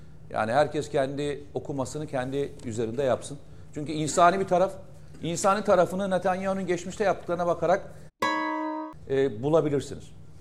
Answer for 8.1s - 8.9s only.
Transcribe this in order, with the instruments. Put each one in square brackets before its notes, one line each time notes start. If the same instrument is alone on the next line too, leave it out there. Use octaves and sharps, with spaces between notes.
[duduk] D#4 [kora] C#5 [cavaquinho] B5